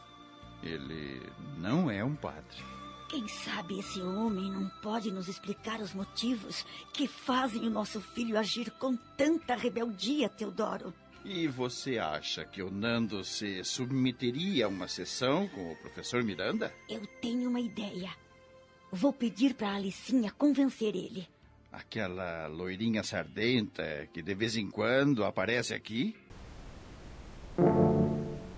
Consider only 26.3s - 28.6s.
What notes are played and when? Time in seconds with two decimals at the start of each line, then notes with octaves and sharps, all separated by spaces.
27.58 F3
27.61 D3
27.64 F#3
27.67 A3
27.69 F#2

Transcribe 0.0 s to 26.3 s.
Ele não é um padre. Quem sabe esse homem não pode nos explicar os motivos que fazem o nosso filho agir com tanta rebeldia, Teodoro? E você acha que o Nando se submeteria a uma sessão com o professor Miranda? Eu tenho uma ideia. Vou pedir para a Alicinha convencer ele. Aquela loirinha sardenta que de vez em quando aparece aqui?